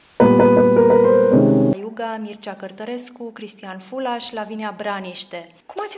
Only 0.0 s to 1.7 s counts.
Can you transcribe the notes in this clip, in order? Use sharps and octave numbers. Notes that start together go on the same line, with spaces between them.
A#2 G3 B3 B4
B4
B4
A#4
B4
C5
C3 D#3 G#3 C#4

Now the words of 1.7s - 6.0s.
Iuga, Mircea Cărtărescu, Cristian Fulaș, Lavinia Braniște. Cum ați